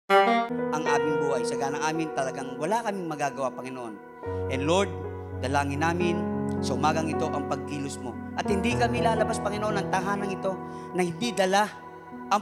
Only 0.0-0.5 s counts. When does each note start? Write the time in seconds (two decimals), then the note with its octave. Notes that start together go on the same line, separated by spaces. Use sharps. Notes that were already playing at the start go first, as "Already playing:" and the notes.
0.10 G3
0.26 A#3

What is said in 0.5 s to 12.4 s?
ang aming buhay. Sa ganang amin talagang wala kaming magagawa, Panginoon. And Lord, dalangin namin sa umagang ito ang pagkilos mo. At hindi kami lalabas, Panginoon, ng tahanang ito na hindi dala ang